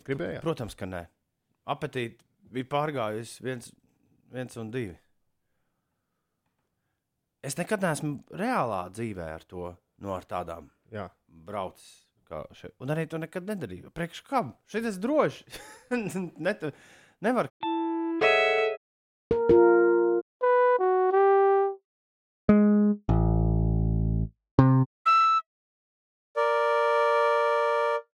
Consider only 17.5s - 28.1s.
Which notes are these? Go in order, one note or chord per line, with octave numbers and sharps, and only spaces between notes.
E4 A5
G#4 A4 C#5 D#5 E5 F#5
A#4
F4 A#4
B4
F#4
G4
G#3
A1
C3
E6
A#4 D5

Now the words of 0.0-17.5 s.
gribēju. protams, ka nē. Apetīte bija pārgājusi viens, viens un divi. Es nekad neesmu reālā dzīvē ar to, no ar tādām Jā. braucis. kā še- Un arī to nekad nedarīju. Priekš kam? Šeit es droši. Net, nevar